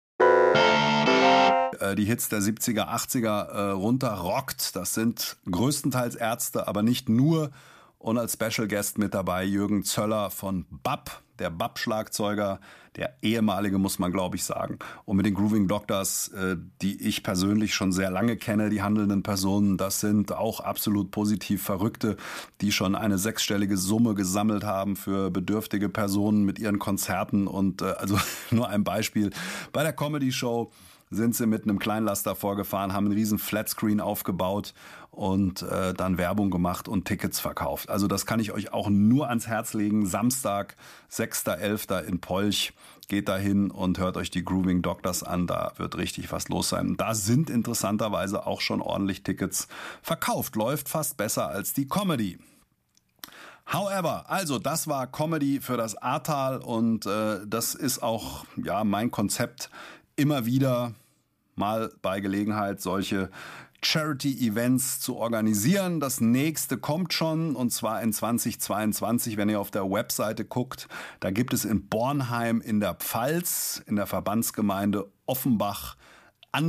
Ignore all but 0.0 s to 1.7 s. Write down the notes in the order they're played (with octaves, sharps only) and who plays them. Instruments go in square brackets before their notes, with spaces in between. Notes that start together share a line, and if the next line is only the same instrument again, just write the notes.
[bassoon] F2 [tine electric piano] F#4 B4 B5
[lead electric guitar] D2 A4 [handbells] E5 A#5 [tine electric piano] F6
[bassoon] E3 [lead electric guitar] G3 A4 [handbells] C4 G4
[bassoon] C4 [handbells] F5 A#5